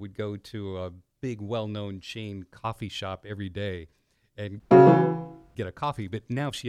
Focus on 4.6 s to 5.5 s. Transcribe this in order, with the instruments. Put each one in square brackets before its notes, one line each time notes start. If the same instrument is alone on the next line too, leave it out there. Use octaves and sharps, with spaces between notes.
[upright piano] C#3 [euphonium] F#4
[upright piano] E3